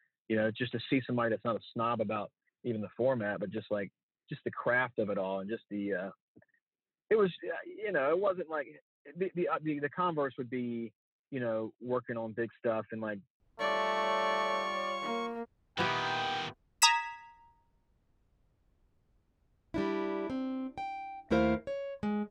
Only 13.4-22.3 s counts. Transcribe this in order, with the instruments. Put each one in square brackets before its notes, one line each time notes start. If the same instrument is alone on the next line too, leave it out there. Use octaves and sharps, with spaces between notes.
[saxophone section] G3 F4 C#5 [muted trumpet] A3 [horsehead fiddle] D5 [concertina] C#6
[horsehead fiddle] A#3
[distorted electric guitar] A#2 D#3 [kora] B3 E4 G4 [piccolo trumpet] G5
[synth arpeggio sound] A#5 D#6 G#6 B6 E7
[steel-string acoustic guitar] G3 D4 E4
C4
G5
D#2 A3 E4 A#4 C5 F5
C#5
G#3